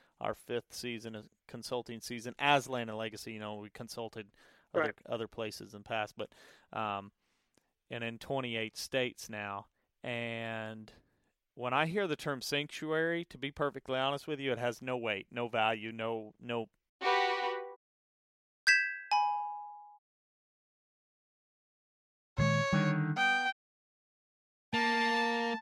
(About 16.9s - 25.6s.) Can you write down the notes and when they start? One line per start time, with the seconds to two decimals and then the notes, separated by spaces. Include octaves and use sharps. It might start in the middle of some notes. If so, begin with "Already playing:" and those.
17.02 F#4 G4 B4
18.67 G6 G#6 B6 E7
19.11 G#5 B5
22.38 A#2 D#3 G#3 C#5
22.73 D3 D#3 G3
23.17 B3 G5
24.74 A#3 A5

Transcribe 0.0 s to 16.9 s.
our fifth season is consulting season as Land and Legacy. You know, we consulted other Right. other places in the past, but um, and in 28 states now. And when I hear the term sanctuary, to be perfectly honest with you, it has no weight, no value, no no